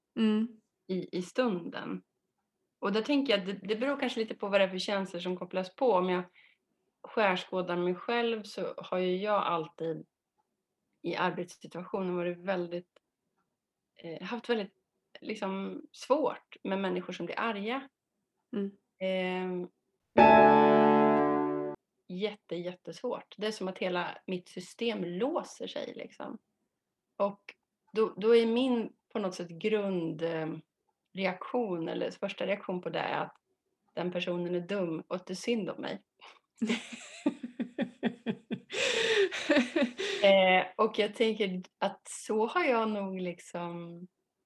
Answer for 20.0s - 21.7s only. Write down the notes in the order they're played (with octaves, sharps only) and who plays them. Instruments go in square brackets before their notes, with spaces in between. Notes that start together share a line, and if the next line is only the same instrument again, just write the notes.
[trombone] D3 [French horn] A3 [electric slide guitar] F#4 D5 [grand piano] E5 G#5 A5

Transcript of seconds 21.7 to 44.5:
jätte, jättesvårt. Det är som att hela mitt system låser sig liksom. Och då, då är min på något sätt grundreaktion eller första reaktion på det att den personen är dum och att det är synd om mig. Eh, och jag tänker att så har jag nog liksom...